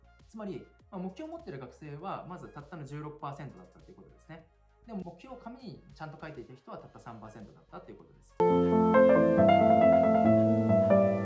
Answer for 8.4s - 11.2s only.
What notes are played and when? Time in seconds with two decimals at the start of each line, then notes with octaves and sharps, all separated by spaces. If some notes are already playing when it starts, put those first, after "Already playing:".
Already playing: F3 A4
8.50 F2
8.72 A3
8.94 F2 C5
9.09 D5
9.15 E3 C5
9.37 G2 E5
9.49 F5
9.59 A3 E5
9.70 F5
9.81 F2 E5
9.92 F5
10.03 A3 E5
10.14 F5
10.24 A2 E5
10.47 A#3
10.69 G2 E5
10.90 G3 D5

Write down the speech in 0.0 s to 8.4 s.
つまり、ま目標を持っている学生はまずたったの16%だったということですね。でも目標を紙にちゃんと書いていた人はたった3%だったということです。